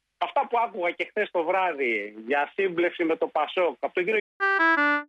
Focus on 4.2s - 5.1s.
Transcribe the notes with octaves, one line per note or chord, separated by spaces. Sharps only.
G4
E4
D4